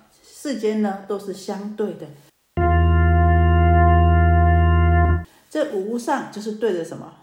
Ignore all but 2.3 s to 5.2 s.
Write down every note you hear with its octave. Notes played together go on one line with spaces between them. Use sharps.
E2 F4